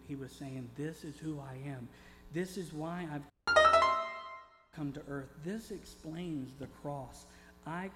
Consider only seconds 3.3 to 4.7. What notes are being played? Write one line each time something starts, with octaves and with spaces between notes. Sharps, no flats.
F6
D#5
E6
E5
C6